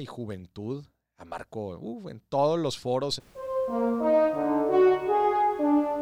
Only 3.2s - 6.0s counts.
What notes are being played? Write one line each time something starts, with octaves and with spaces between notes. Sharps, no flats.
C5
A#3
D#4
D3
F#4
G#4
D4